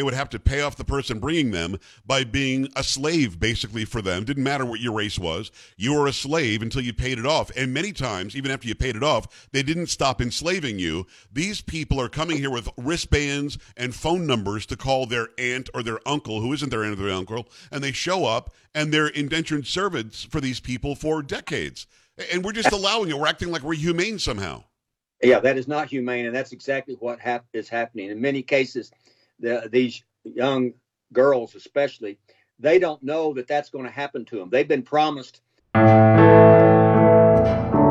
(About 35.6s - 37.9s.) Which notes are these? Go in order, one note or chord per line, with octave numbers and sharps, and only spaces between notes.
A2
E3 A3
A2
E3 A3
E1
D3 F#3 A3